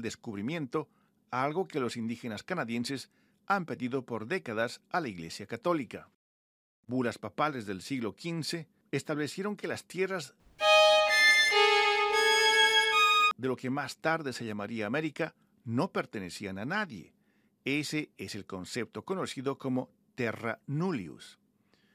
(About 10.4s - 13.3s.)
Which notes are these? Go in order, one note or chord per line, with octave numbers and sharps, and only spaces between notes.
D#5 G#5
A6 C7
G#4 A4
A4 G#6
D#6